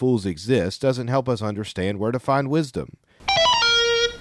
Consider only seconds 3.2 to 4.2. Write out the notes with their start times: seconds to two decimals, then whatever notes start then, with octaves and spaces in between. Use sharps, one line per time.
3.29 G5
3.37 E5
3.45 B5
3.54 A#5
3.62 A#4